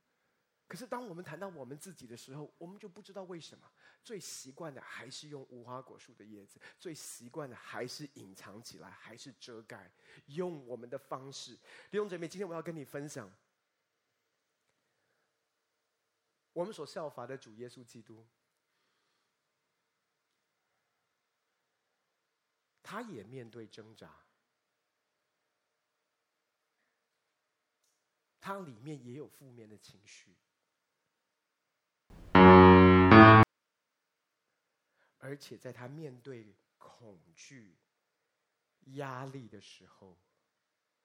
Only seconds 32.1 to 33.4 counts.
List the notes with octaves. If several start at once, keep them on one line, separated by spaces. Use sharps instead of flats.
F#2
A2